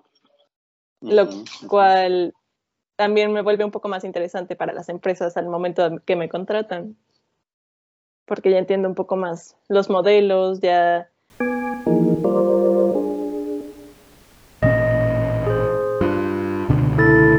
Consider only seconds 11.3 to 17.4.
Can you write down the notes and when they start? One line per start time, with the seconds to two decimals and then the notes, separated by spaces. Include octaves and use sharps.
11.40 B3 G#5 D6
11.86 E3 F3 A#3 D#4 G#4 A#4
12.24 G3 F4 A#4 C5 D5
12.95 D4 G#4
14.63 A1 A#2 C#4 D#5
15.46 G#4 C5
16.01 G2 F4
16.69 C#2 B2 D3
16.98 E4 A4 A6